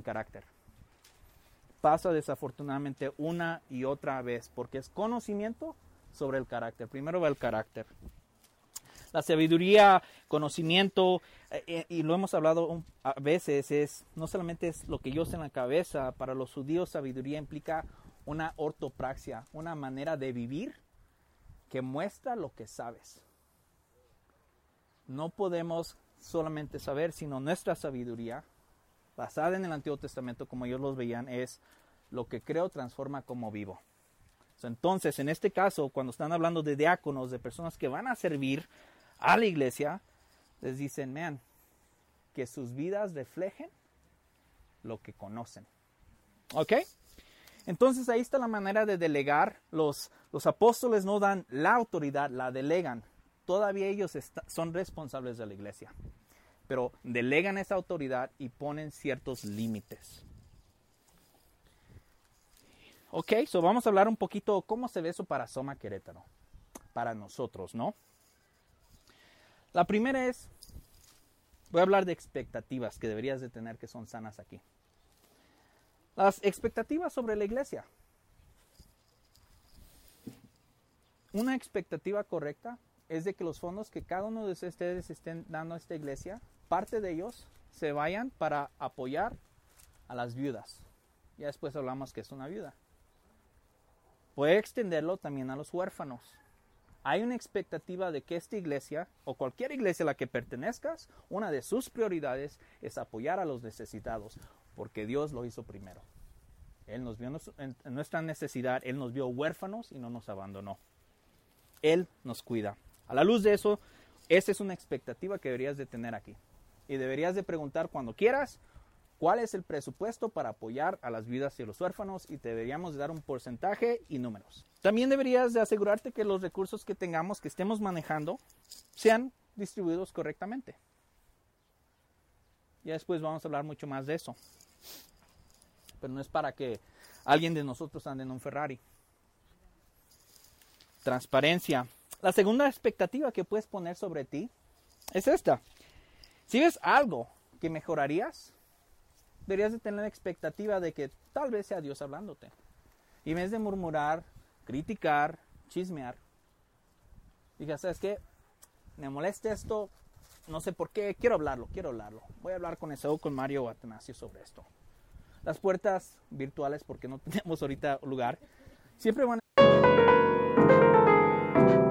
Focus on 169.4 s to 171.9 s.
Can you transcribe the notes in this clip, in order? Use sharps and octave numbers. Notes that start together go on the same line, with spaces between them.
F#1 F#2 C#3 E3 G#3 C#5
B4
A#4
B4
G1 G2 E3 G#3 A#4
C5
A#4
A4
G#4
D2 C3 E3 G3 E4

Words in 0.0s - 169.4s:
carácter. Pasa desafortunadamente una y otra vez porque es conocimiento sobre el carácter. Primero va el carácter. La sabiduría, conocimiento, eh, eh, y lo hemos hablado a veces, es no solamente es lo que yo sé en la cabeza, para los judíos sabiduría implica una ortopraxia, una manera de vivir que muestra lo que sabes. No podemos solamente saber, sino nuestra sabiduría, basada en el Antiguo Testamento como ellos los veían, es lo que creo transforma como vivo. Entonces, en este caso, cuando están hablando de diáconos, de personas que van a servir, a la iglesia, les dicen, man, que sus vidas reflejen lo que conocen. ¿Ok? Entonces ahí está la manera de delegar. Los, los apóstoles no dan la autoridad, la delegan. Todavía ellos son responsables de la iglesia. Pero delegan esa autoridad y ponen ciertos límites. Ok, so vamos a hablar un poquito cómo se ve eso para Soma Querétaro. Para nosotros, ¿no? La primera es, voy a hablar de expectativas que deberías de tener que son sanas aquí. Las expectativas sobre la iglesia. Una expectativa correcta es de que los fondos que cada uno de ustedes estén dando a esta iglesia, parte de ellos se vayan para apoyar a las viudas. Ya después hablamos que es una viuda. Puede extenderlo también a los huérfanos hay una expectativa de que esta iglesia o cualquier iglesia a la que pertenezcas, una de sus prioridades es apoyar a los necesitados, porque Dios lo hizo primero. Él nos vio en nuestra necesidad, Él nos vio huérfanos y no nos abandonó. Él nos cuida. A la luz de eso, esa es una expectativa que deberías de tener aquí. Y deberías de preguntar cuando quieras, cuál es el presupuesto para apoyar a las vidas y los huérfanos y te deberíamos dar un porcentaje y números. También deberías de asegurarte que los recursos que tengamos, que estemos manejando, sean distribuidos correctamente. Ya después vamos a hablar mucho más de eso. Pero no es para que alguien de nosotros ande en un Ferrari. Transparencia. La segunda expectativa que puedes poner sobre ti es esta. Si ves algo que mejorarías, deberías de tener la expectativa de que tal vez sea Dios hablándote. Y en vez de murmurar, criticar, chismear, diga, ¿sabes qué? Me molesta esto, no sé por qué, quiero hablarlo, quiero hablarlo. Voy a hablar con Esaú, con Mario o Atanasio sobre esto. Las puertas virtuales, porque no tenemos ahorita lugar, siempre van